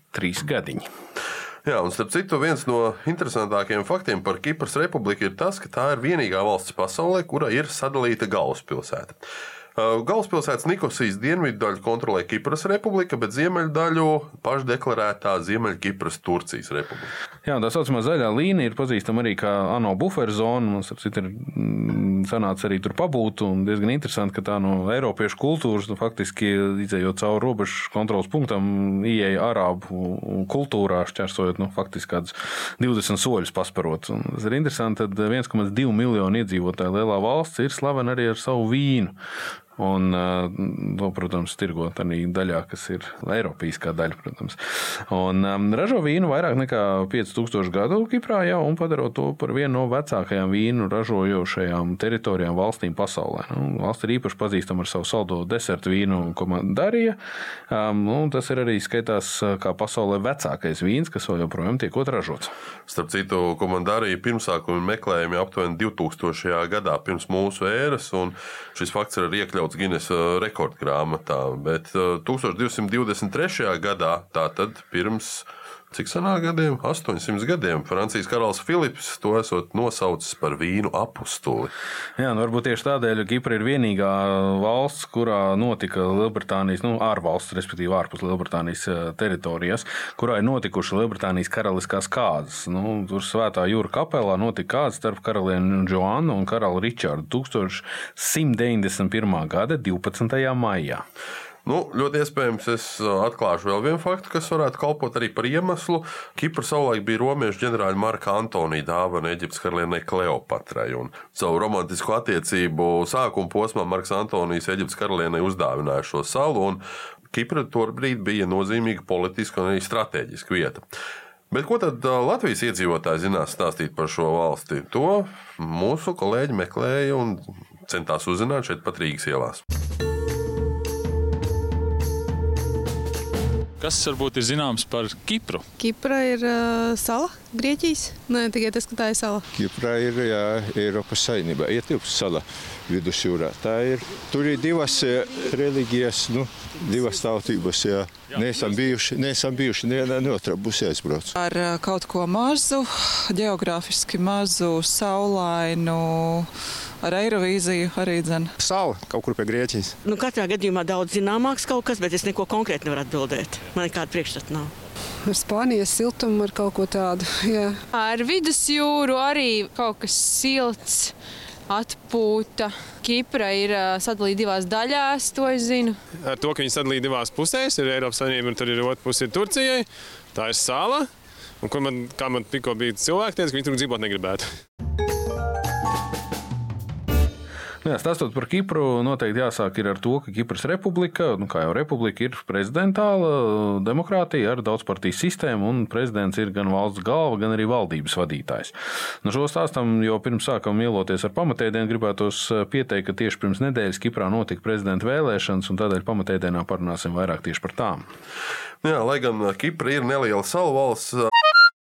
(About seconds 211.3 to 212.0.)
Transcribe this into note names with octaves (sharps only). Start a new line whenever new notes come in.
A#5
D#5
F6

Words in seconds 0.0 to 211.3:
trīs gadiņi. Jā, un starp citu, viens no interesantākajiem faktiem par Kipras republiku ir tas, ka tā ir vienīgā valsts pasaulē, kura ir sadalīta galvaspilsēta. Uh, galvaspilsētas Nikosijas dienvidu daļu kontrolē Kipras republika, bet ziemeļu daļu pašdeklarētā Ziemeļkipras Turcijas republika. Jā, tā saucamā zaļā līnija ir pazīstama arī kā ANO buferzona. Mums ir mm, sanācis arī tur pabūt, un diezgan interesanti, ka tā no Eiropiešu kultūras, nu, faktiski izējot cauri robežu kontrols punktam, ieeja arābu kultūrā, šķērsojot nu, faktiski kādus 20 soļus pasparot. Un tas ir interesanti, ka 1,2 miljonu iedzīvotāju lielā valsts ir slavena arī ar savu vīnu. Un, to, protams, tirgot arī daļā, kas ir Eiropīskā daļa. Protams. Un, um, ražo vīnu vairāk nekā 5000 gadu Kiprā jau un padarot to par vienu no vecākajām vīnu ražojošajām teritorijām valstīm pasaulē. Nu, valsts ir īpaši pazīstama ar savu saldo desertu vīnu komandarija. Um, tas ir arī skaitās kā pasaulē vecākais vīns, kas vēl joprojām tiek ražots. Starp citu, komandarija pirmsākumi meklējumi aptuveni 2000. gadā pirms mūsu ēras, un šis fakts ir iekļauts iekļauts Guinness uh, rekordgrāmatā, bet 1223. Uh, gadā, tātad pirms cik senā gadiem? 800 gadiem. Francijas karalis Filips to esot nosaucis par vīnu apustuli. Jā, nu varbūt tieši tādēļ Kipra ir vienīgā valsts, kurā notika Lielbritānijas, nu, ārvalsts, respektīvi ārpus Lielbritānijas eh, teritorijas, kurā ir notikuši Lielbritānijas karaliskās kārtas. Nu, tur Svētā jūra kapelā notika kāds starp karalieni Joannu un karali Ričardu 1191. gada 12. maijā. Nu, ļoti iespējams, es atklāšu vēl vienu faktu, kas varētu kalpot arī par iemeslu. Kipra savulaik bija romiešu ģenerāļa Marka Antonija dāvana Eģiptes karalienei Kleopatrai. Savu romantisku attiecību sākuma posmā Marks Antonijs Eģiptes karalienei uzdāvināja šo salu, un Kipra tobrīd bija nozīmīga politiska un arī strateģiska vieta. Bet ko tad Latvijas iedzīvotāji zinās stāstīt par šo valsti? To mūsu kolēģi meklēja un centās uzzināt šeit pat Rīgas ielās. Kas varbūt ir zināms par Kipru? Kipra ir uh, sala Grieķijas. Nē, tikai tas, ka tā ir sala. Kipra ir jā, Eiropas saimnībā, ietilpst sala vidusjūrā. Tā ir, tur ir divas reliģijas, nu, divas tautības. Jā. Neesam bijuši, neesam bijuši nevienā ne otrā pusē aizbrauc. Ar kaut ko mazu, geogrāfiski mazu, saulainu, ar Eirovīziju arī dzen. Sala kaut kur pie Grieķijas. Nu, katrā gadījumā daudz zināmāks kaut kas, bet es neko konkrēti nevaru atbildēt. Man nekāda priekšstata nav ar Spānijas siltumu, ar kaut ko tādu. Jā. Ar vidusjūru arī kaut kas silts atpūta. Kipra ir sadalīta divās daļās, to es zinu. Ar to, ka viņi sadalīja divās pusēs, ir Eiropas Savienība un tur ir otra puse Turcijai. Tā ir sala, un kur man, kā man tikko bija cilvēki, teica, ka viņi tur dzīvot negribētu. Jā, stāstot par Kipru, noteikti jāsāk ar to, ka Kipras republika, nu, kā jau republika, ir prezidentāla demokrātija ar daudzpartiju sistēmu, un prezidents ir gan valsts galva, gan arī valdības vadītājs. Nu, šo stāstam jau pirms sākam ieloties ar pamatēdienu, gribētos eh, pieteikt, ka tieši pirms nedēļas Kiprā notika prezidenta vēlēšanas, un tādēļ pamatēdienā parunāsim vairāk tieši par tām. Nu jā, lai gan Kipra ir neliela salu valsts,